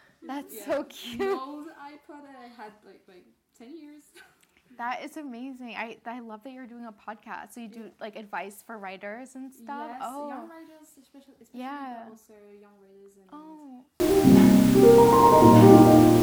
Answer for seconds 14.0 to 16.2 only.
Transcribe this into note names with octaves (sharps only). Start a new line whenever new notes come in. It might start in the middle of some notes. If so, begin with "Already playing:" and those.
Already playing: D#4 F4
G4
C3 G3 A#3
G4
A#4
A#5
C6
A#5
D#5
A#2 G3 A#3 F4
D#4
G4
F4
D#4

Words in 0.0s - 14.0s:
That's yeah. so cute. Old iPod I had like like ten years. That is amazing. I I love that you're doing a podcast. So you do like advice for writers and stuff. Yes, oh. young writers, especially, especially yeah. but also young writers and oh.